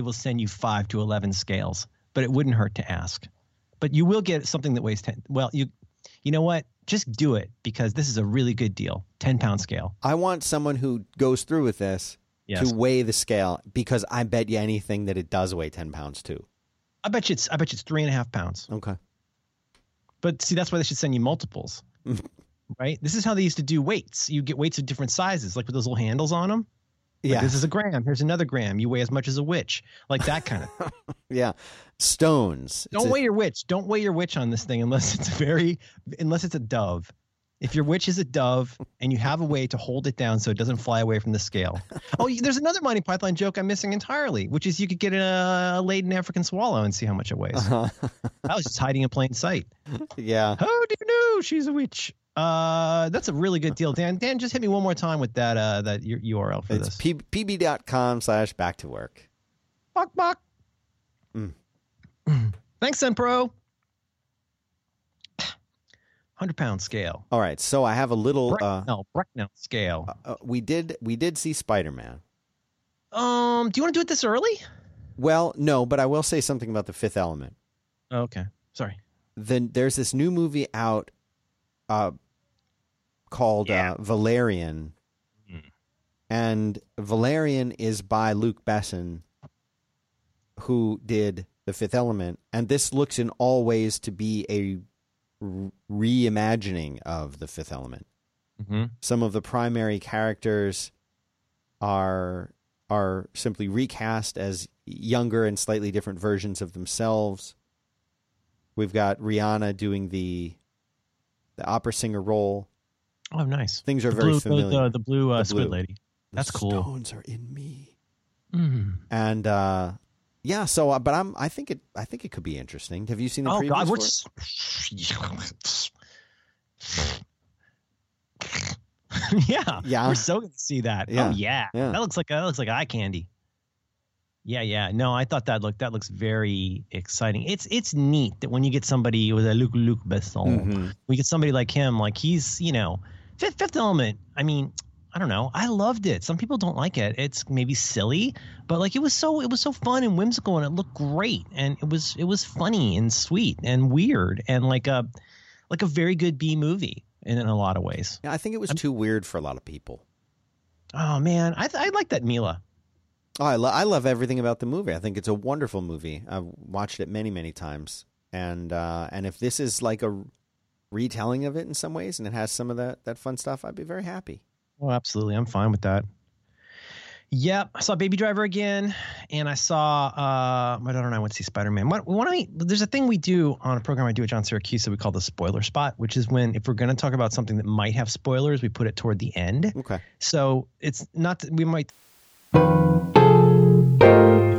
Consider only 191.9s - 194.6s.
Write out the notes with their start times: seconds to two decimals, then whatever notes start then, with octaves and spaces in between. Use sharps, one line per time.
192.54 F2 D#3 B4
193.16 C3 F3 G#4 A4
194.01 G#2 A3 F4 G4 A#4 C5 D#5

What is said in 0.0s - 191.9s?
will send you five to 11 scales, but it wouldn't hurt to ask. But you will get something that weighs 10. Well, you, you know what? just do it because this is a really good deal. 10 pound scale. I want someone who goes through with this Yes. to weigh the scale because I bet you anything that it does weigh 10 pounds too. I bet you it's I bet you it's three and a half pounds. Okay. But see, that's why they should send you multiples. right? This is how they used to do weights. You get weights of different sizes, like with those little handles on them. Like, Yeah. This is a gram. Here's another gram. You weigh as much as a witch. Like that kind of thing. yeah. Stones. Don't a- weigh your witch. Don't weigh your witch on this thing unless it's a very unless it's a dove. If your witch is a dove and you have a way to hold it down so it doesn't fly away from the scale. Oh, there's another Monty Python joke I'm missing entirely, which is you could get a, laden African swallow and see how much it weighs. Uh-huh. I was just hiding in plain sight. Yeah. How do you know she's a witch? Uh, that's a really good deal, Dan. Dan, just hit me one more time with that uh, that URL for It's this. p- pb.com slash back to work. Bok bok. Mm. Thanks, SendPro. Hundred pound scale. All right. So I have a little, uh, Bracknell, Bracknell scale. uh, we did, we did see Spider-Man. Um, do you want to do it this early? Well, no, but I will say something about the fifth element. Oh, okay. Sorry. then there's this new movie out uh, called Yeah. uh, Valerian, and Valerian is by Luc Besson, who did The Fifth Element, and this looks in all ways to be a reimagining of The Fifth Element. Mhm. Some of the primary characters are are simply recast as younger and slightly different versions of themselves. We've got Rihanna doing the the opera singer role. Oh, nice. Things are the very blue, familiar. The, the blue uh, The squid blue. lady. The That's cool. Stones are in me. Mm. And uh, yeah, so uh, but I'm I think it I think it could be interesting. Have you seen the Oh God, it? yeah, Yeah. we're so going to see that. Yeah. Oh yeah. Yeah. that looks like that looks like eye candy. Yeah, yeah. No, I thought that looked that looks very exciting. It's it's neat that when you get somebody with a Luc Luc Besson, Mhm. we get somebody like him, like he's you know Fifth Fifth Element. I mean, I don't know. I loved it. Some people don't like it. It's maybe silly, but like it was so it was so fun and whimsical and it looked great and it was it was funny and sweet and weird and like a like a very good B movie in, in a lot of ways. Yeah, I think it was too weird for a lot of people. Oh man, I I like that Mila. Oh, I, lo- I love everything about the movie. I think it's a wonderful movie. I've watched it many, many times, and uh, and if this is like a retelling of it in some ways, and it has some of that that fun stuff, I'd be very happy. Oh, absolutely. I'm fine with that. Yep, I saw Baby Driver again, and I saw uh, my daughter and I went to see Spider Man. What, what I, there's a thing we do on a program I do at John Siracusa that we call the spoiler spot, which is when if we're going to talk about something that might have spoilers, we put it toward the end. Okay. So it's not we might